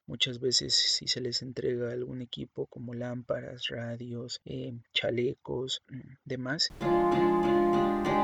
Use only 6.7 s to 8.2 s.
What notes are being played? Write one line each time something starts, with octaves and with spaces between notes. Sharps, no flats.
F3 G#3 D4 F4
F3 G#3 D4 F4
F3 G#3 D4 F4
G#3 D4 G4
G#3 D4 G4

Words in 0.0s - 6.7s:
Muchas veces si se les entrega algún equipo como lámparas, radios, eh, chalecos, mm, demás